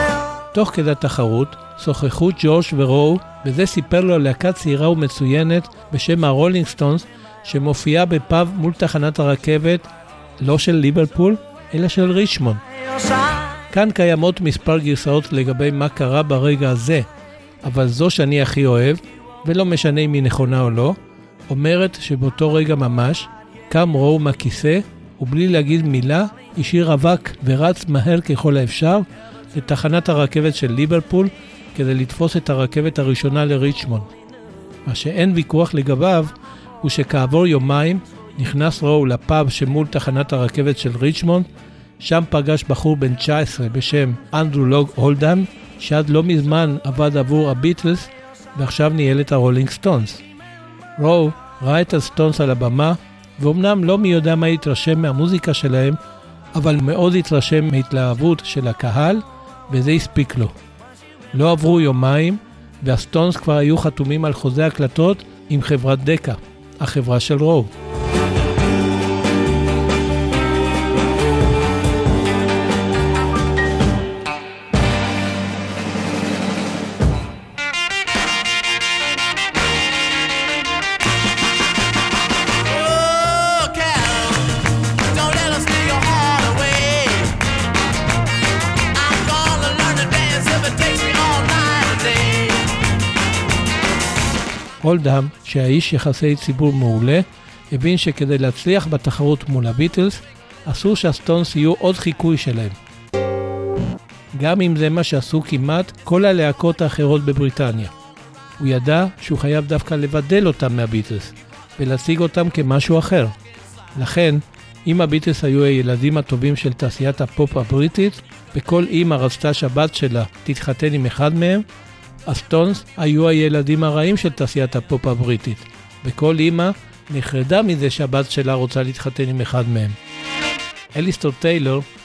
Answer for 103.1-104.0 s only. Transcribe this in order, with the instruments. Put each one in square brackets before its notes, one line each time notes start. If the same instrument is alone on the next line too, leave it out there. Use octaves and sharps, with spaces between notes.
[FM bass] G2 [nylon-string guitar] C#4 A#4 C5 [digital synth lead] G4
[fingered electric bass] A#1 A#2 F#3 [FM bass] C#3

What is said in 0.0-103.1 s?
תוך כדי התחרות שוחחו ג'ורג' ורו, וזה סיפר לו על להקה צעירה ומצוינת בשם הרולינג סטונס, שמופיעה בפאב מול תחנת הרכבת, לא של ליברפול, אלא של ריצ'מונד. כאן קיימות מספר גרסאות לגבי מה קרה ברגע הזה, אבל זו שאני הכי אוהב, ולא משנה אם היא נכונה או לא, אומרת שבאותו רגע ממש קם רואו מהכיסא, ובלי להגיד מילה, השאיר אבק ורץ מהר ככל האפשר לתחנת הרכבת של ליברפול כדי לתפוס את הרכבת הראשונה לריצ'מונד. מה שאין ויכוח לגביו הוא שכעבור יומיים נכנס רואו לפאב שמול תחנת הרכבת של ריצ'מונד, שם פגש בחור בן 19 בשם אנדרו לוג אולדהאם, שעד לא מזמן עבד עבור הביטלס ועכשיו ניהל את הרולינג סטונס. רואו ראה את הסטונס על הבמה, ואומנם לא מי יודע מה התרשם מהמוזיקה שלהם, אבל מאוד התרשם מהתלהבות של הקהל, וזה הספיק לו. לא עברו יומיים, והסטונס כבר היו חתומים על חוזה הקלטות עם חברת דקה, החברה של רואו. הולדהאם, שהיה איש יחסי ציבור מעולה, הבין שכדי להצליח בתחרות מול הביטלס, אסור שהסטונס יהיו עוד חיקוי שלהם.